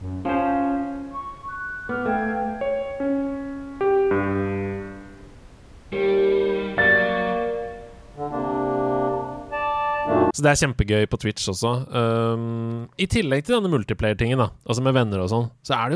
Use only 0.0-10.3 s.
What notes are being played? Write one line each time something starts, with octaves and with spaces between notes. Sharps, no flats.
F#2
F3 C#4 C5
C#6
F#6
B3 D6 F6
A3 F5 G5 G#6
C#5
C#4
G4
G2
D#2 G3 G4
F#3 A#3 D5 A6
D3
C3 A#3 D4
D5 A5
F#2 A#2 D#3 A3 A#3 D4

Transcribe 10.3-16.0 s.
så det er kjempegøy på Twitch også. Um, I tillegg til denne multiplayer-tingen, da altså med venner og sånn, så er det